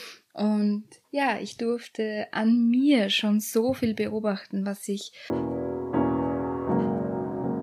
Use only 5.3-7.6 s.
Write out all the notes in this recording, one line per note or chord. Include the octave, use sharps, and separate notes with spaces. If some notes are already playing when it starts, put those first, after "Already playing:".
Already playing: E2 B2 A#3 C#4 E4
E2 B2 A#3 C#4 E4
G#1 F#2 C#3 F#3 A#3
C#3 F#3 A#3